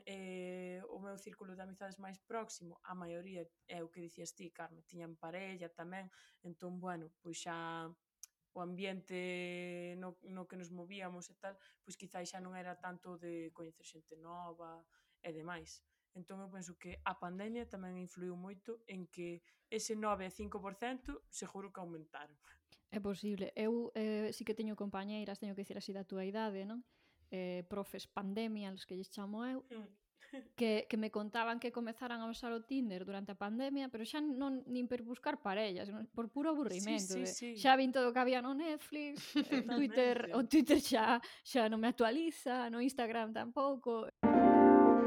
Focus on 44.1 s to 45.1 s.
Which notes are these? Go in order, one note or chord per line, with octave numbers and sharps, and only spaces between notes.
A#3 D4
C4 F4
D4 G4
D4 G4
F4 A#4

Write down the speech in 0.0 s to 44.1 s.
eh, o meu círculo de amizades máis próximo, a maioría é o que dicías ti, Carme, tiñan parella tamén, entón, bueno, pois xa o ambiente no, no que nos movíamos e tal, pois quizáis xa non era tanto de coñecer xente nova e demais. Entón eu penso que a pandemia tamén influiu moito en que ese 9 e 5% seguro que aumentaron. É posible. Eu eh, sí que teño compañeiras, teño que dicir así da túa idade, non? Eh, profes pandemia, os que lles chamo eu, mm que, que me contaban que comezaran a usar o Tinder durante a pandemia, pero xa non nin per buscar parellas, non, por puro aburrimento. Sí, sí, de, sí. Xa vin todo o que había no Netflix, eh, Twitter, o Twitter xa xa non me actualiza, no Instagram tampouco,